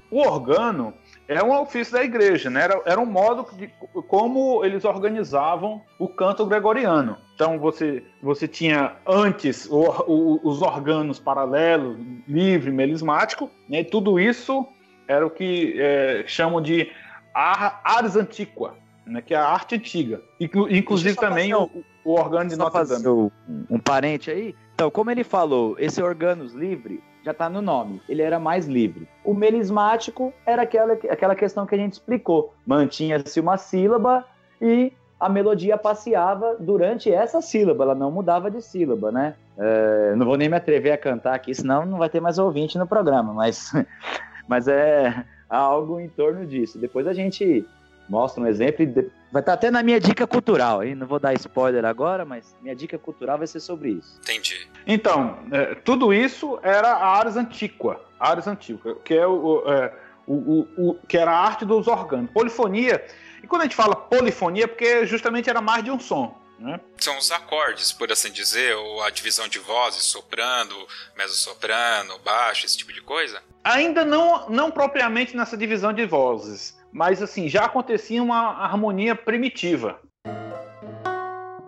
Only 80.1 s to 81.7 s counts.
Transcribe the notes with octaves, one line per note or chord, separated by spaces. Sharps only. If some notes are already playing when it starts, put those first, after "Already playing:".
A2 G#3 F5
C5 E5
A2 G#3
F#4 C6